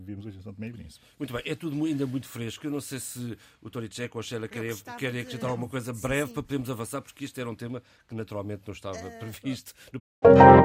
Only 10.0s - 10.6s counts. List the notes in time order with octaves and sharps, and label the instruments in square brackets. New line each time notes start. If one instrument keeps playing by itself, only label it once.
[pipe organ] F2 C3 G3 C4 [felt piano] A#4 C#5
[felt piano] G5 A#5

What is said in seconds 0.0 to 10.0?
vivemos hoje em São Tomé e Príncipe. Muito bem, é tudo ainda muito fresco. Eu não sei se o Tori Tcheco ou a Sheila querem, acrescentar alguma coisa breve sim. para podermos avançar, porque isto era um tema que naturalmente não estava uh, previsto no